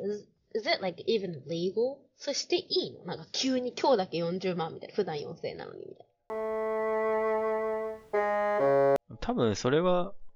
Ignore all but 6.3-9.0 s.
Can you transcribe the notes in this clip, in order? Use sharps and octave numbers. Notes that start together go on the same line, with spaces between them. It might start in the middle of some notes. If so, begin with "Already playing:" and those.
Already playing: A3
G#3
C#3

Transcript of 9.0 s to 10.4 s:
多分それは、